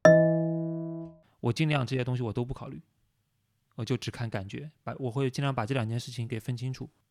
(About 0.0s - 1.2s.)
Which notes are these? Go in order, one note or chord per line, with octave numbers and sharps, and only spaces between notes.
E3 D#5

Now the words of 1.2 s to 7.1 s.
我尽量这些东西我都不考虑，我就只看感觉，把我会尽量把这两件事情给分清楚。